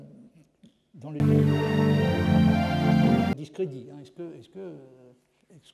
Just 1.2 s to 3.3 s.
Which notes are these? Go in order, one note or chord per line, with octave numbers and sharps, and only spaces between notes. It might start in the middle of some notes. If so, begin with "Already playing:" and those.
Already playing: G2 D3 A3
A#5
F2 D3 F3 A3 G5
F5
F2 C3 G3 A#3